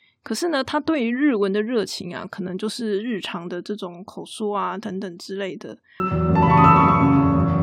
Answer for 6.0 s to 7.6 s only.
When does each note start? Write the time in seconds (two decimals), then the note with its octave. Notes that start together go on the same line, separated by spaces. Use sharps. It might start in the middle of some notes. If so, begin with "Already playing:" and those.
Already playing: F#3 E6
6.11 E2
6.29 F#2
6.35 A5
6.42 B5
6.46 C#3 C#6
6.57 D#6
6.64 F#2 E6
6.76 C#6
6.82 F#2
6.88 C#6
7.00 C#3
7.18 E2
7.35 F#2